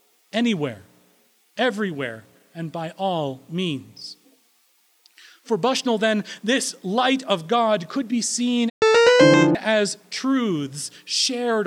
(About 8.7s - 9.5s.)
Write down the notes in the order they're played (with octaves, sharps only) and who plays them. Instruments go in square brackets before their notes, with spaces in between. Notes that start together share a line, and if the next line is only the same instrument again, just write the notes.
[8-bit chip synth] A4
A#4
B4
[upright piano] D3 E3 [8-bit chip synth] C5
[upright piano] D#3 F3